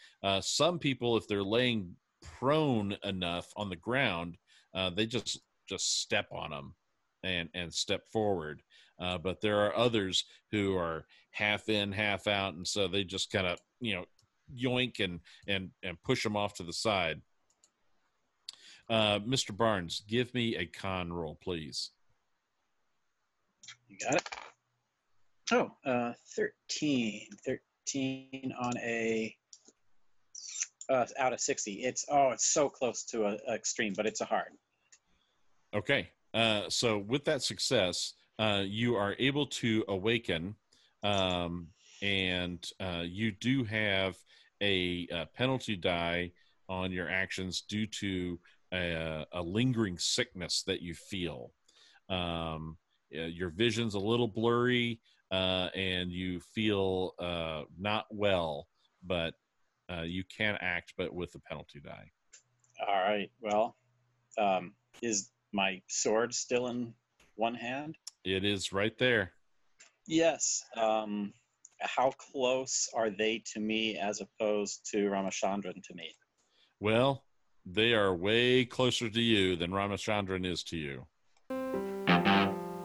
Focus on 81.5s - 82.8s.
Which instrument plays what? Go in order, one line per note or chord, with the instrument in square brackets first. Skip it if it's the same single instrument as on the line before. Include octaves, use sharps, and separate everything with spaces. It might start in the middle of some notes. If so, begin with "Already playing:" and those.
Already playing: [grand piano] C4
G3
[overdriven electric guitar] F2 [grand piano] F3
[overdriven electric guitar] G2